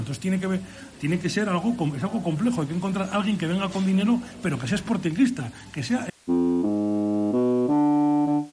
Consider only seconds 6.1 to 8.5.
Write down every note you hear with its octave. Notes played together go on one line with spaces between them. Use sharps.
F2
G#2
B2
D3
D3